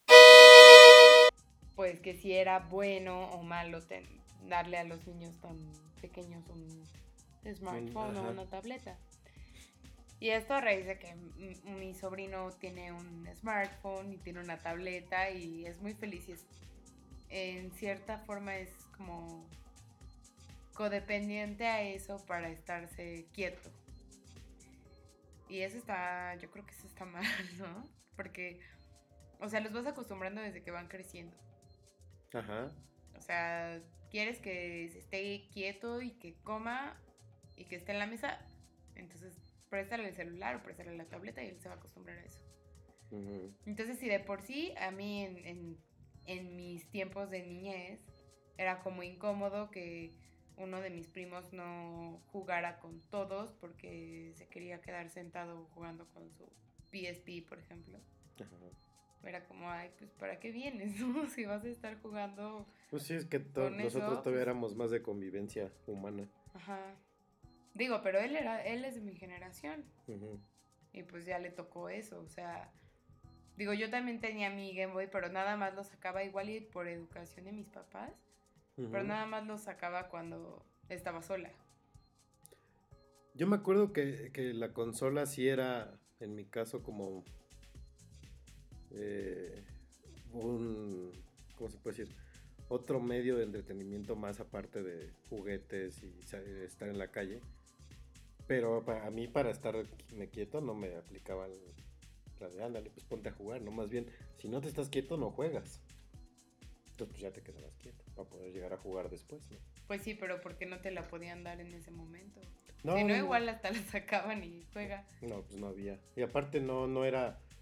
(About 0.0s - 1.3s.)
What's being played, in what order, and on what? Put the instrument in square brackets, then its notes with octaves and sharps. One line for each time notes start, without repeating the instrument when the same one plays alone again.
[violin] B4 D#5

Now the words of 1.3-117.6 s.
pues que si era bueno o malo ten- darle a los niños tan pequeños un smartphone ajá. o una tableta. Y esto a raíz de que mi sobrino tiene un smartphone y tiene una tableta y es muy feliz y es, en cierta forma es como codependiente a eso para estarse quieto. Y eso está, yo creo que eso está mal, ¿no? Porque, o sea, los vas acostumbrando desde que van creciendo. Ajá. O sea, quieres que se esté quieto y que coma y que esté en la mesa. Entonces, préstale el celular o préstale la tableta y él se va a acostumbrar a eso. Entonces, si de por sí, a mí en, en- en mis tiempos de niñez era como incómodo que uno de mis primos no jugara con todos porque se quería quedar sentado jugando con su PSP, por ejemplo. Ajá. Era como, ay, pues ¿para qué vienes? no? si vas a estar jugando. Pues sí, es que eso, nosotros todavía pues- éramos más de convivencia humana. Ajá. Digo, pero él era, él es de mi generación. Y pues ya le tocó eso. O sea. Digo, yo también tenía mi Game Boy, pero nada más lo sacaba igual y por educación de mis papás. Pero nada más lo sacaba cuando estaba sola. Yo me acuerdo que, que la consola sí era, en mi caso, como eh, un, ¿cómo se puede decir? Otro medio de entretenimiento más aparte de juguetes y estar en la calle. Pero para mí, para estar me quieto, no me aplicaba el- la de ándale, pues ponte a jugar, no más bien, si no te estás quieto, no juegas. Entonces, pues ya te quedabas quieto para poder llegar a jugar después, ¿no? Pues sí, pero porque no te la podían dar en ese momento. No, si no, no, igual hasta la sacaban y juega. No, pues no había. Y aparte no, no era,